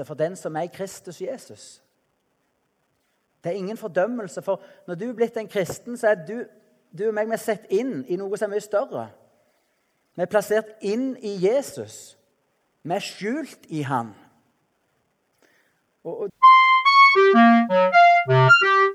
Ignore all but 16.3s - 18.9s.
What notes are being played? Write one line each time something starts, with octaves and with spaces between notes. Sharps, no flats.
C6
C#6
G4
A#3
F#3
F5
C3
F6
G4